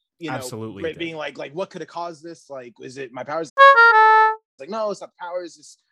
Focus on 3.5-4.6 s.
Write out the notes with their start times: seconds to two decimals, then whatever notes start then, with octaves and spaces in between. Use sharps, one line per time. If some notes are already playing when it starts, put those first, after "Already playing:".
3.59 C#5
3.76 A#4
3.93 A4